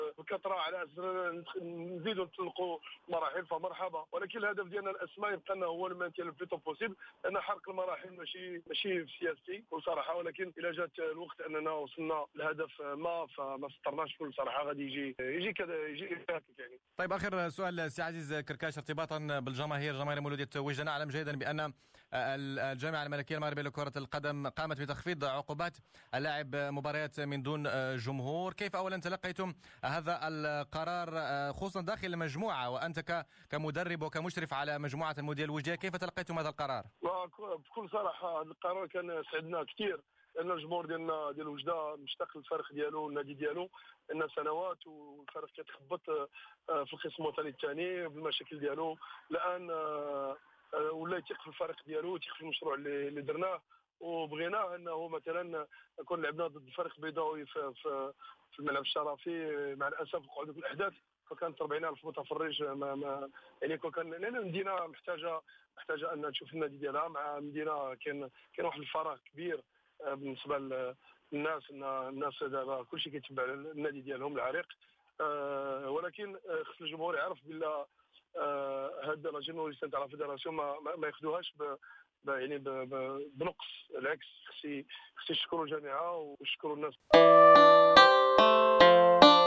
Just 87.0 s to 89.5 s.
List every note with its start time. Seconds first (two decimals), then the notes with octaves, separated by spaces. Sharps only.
87.13 E3 D5
87.55 D4
87.97 G4 C5
88.38 A3
88.80 F3
89.22 D4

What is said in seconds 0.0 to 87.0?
بكثرة على أساس نزيدوا نطلقوا مراحل فمرحبا. ولكن الهدف ديالنا الأسمى يبقى لنا هو ال maintien le plus tôt possible لأن حرق المراحل ماشي ماشي سياسي بصراحة ولكن إلا جات الوقت أننا وصلنا لهدف ما فما سطرناش بكل صراحة غادي يجي يجي كذا يجي يعني. طيب آخر سؤال سي عزيز كركاش ارتباطا بالجماهير جماهير مولودية وجده نعلم جيدا بأن الجامعة الملكية المغربية لكرة القدم قامت تخفيض عقوبات اللعب مباريات من دون جمهور. كيف أولا تلقيتم هذا القرار خصوصا داخل المجموعة وأنت كمدرب وكمشرف على مجموعة الموديل الوجدية كيف تلقيتم هذا القرار؟ بكل صراحة هذا القرار كان سعدنا كثير. لأن الجمهور ديالنا ديال وجدة مشتاق للفريق ديالو والنادي ديالو لأن سنوات والفريق كيتخبط في القسم الوطني الثاني بالمشاكل ديالو. الآن ولا يثيق في الفريق ديالو يثيق في المشروع اللي درناه. وبغيناه انه مثلا كون لعبنا ضد الفريق البيضاوي في, في, في الملعب الشرفي مع الأسف وقعوا الأحداث فكانت 40000 متفرج ما, ما يعني كان لأن المدينة محتاجه محتاجة أن تشوف النادي ديالها مع مدينه كاين كاين واحد الفراغ كبير بالنسبة للناس ان الناس دابا كلشي كيتبع النادي ديالهم العريق. أه ولكن خص الجمهور يعرف بلا هاد la généralisation تاع la fédération ما, ما ياخذوهاش يعني بنقص بالعكس خصي خصي يشكروا الجامعة ويشكروا الناس.